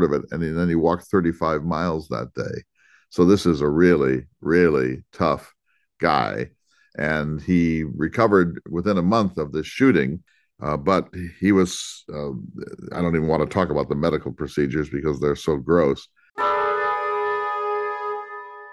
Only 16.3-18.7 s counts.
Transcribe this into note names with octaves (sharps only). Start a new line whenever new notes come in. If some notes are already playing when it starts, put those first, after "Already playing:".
G#4 A4 B4 D5